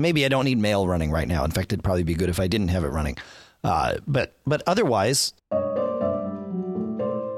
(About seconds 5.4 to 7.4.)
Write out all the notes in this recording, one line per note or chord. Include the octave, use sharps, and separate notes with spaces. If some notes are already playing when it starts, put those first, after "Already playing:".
G2 C#5 D#5
A#3 C5 D5
G2 D5 E5
G3
F#3
A2
A2 C5 D5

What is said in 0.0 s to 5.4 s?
maybe I don't need mail running right now. In fact, it'd probably be good if I didn't have it running. Uh, but but otherwise,